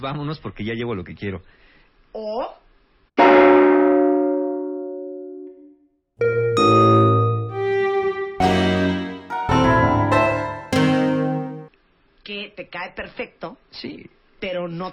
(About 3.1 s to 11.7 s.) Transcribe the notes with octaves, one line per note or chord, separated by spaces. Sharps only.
D4 F#4 C#5 F5 G#5 A#5
A#2 A#4
A1 A2 D#6
G4
F#2 F#3 A#3 D#4 E4 G4 F#5
A#4 F#5
D#1 G3 C4 A4
A1 B2 E4
D2 G#2 D4
C5 E5 A5
D#3 C4